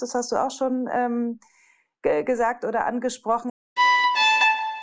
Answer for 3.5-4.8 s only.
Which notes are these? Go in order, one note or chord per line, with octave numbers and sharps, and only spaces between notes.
B5
A5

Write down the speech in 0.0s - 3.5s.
Das hast du auch schon ähm, gesagt oder angesprochen.